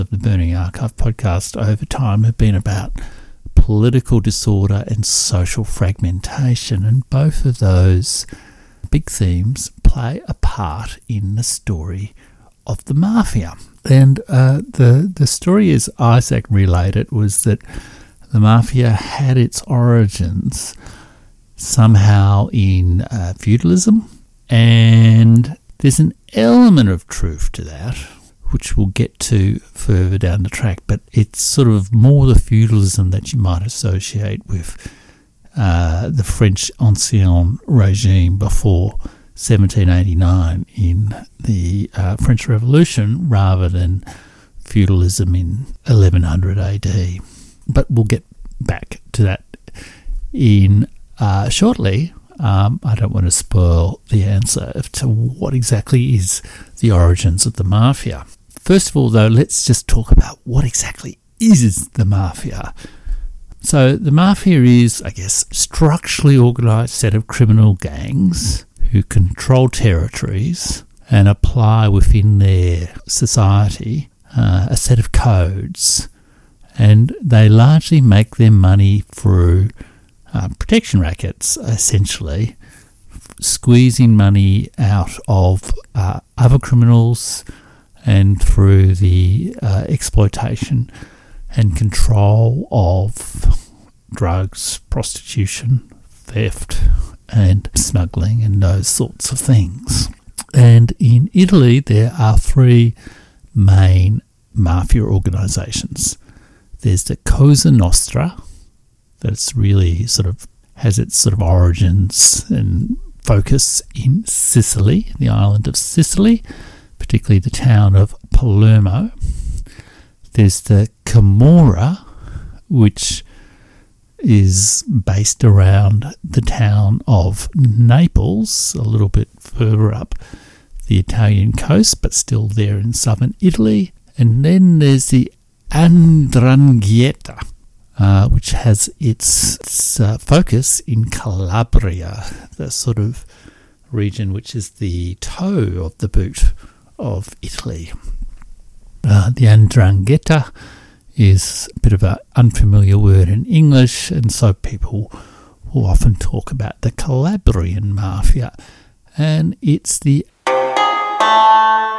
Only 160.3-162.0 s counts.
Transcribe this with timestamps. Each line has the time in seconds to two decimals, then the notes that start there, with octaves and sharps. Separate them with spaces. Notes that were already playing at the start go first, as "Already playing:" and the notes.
160.47 C3
160.77 G#4
161.20 A3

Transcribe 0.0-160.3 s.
of the Burning Archive podcast over time have been about political disorder and social fragmentation, and both of those big themes play a part in the story of the mafia. And uh, the the story, as Isaac relayed it, was that the mafia had its origins somehow in uh, feudalism, and there's an element of truth to that, which we'll get to further down the track, but it's sort of more the feudalism that you might associate with uh, the French Ancien regime before 1789 in the uh, French Revolution rather than feudalism in 1100 AD. But we'll get back to that in uh, shortly. Um, I don't want to spoil the answer to what exactly is the origins of the mafia. First of all, though, let's just talk about what exactly is the mafia. So, the mafia is, I guess, structurally organised set of criminal gangs who control territories and apply within their society uh, a set of codes, and they largely make their money through uh, protection rackets, essentially, squeezing money out of uh, other criminals and through the uh, exploitation and control of drugs, prostitution, theft, and smuggling, and those sorts of things. And in Italy, there are three main mafia organizations. There's the Cosa Nostra, that's really sort of has its sort of origins and focus in Sicily, the island of Sicily, particularly the town of Palermo. There's the Camorra, which is based around the town of Naples, a little bit further up the Italian coast, but still there in southern Italy. And then there's the 'Ndrangheta, uh, which has its, its uh, focus in Calabria, the sort of region which is the toe of the boot of Italy. Uh, the 'Ndrangheta is a bit of an unfamiliar word in English, and so people will often talk about the Calabrian Mafia. And it's the